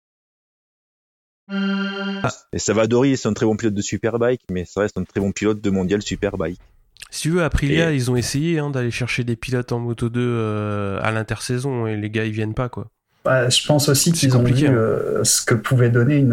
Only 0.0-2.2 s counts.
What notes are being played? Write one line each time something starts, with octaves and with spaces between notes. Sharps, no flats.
G3 F6 G6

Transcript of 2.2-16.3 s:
chance. Et Savadori, c'est un très bon pilote de Superbike, mais ça reste un très bon pilote de mondial Superbike. Si tu veux, Aprilia, Et- ils ont essayé hein, d'aller chercher des pilotes en Moto 2 euh, à l'intersaison et les gars ils viennent pas quoi. Bah, je pense aussi qu'ils ont vu hein. euh, ce que pouvait donner une.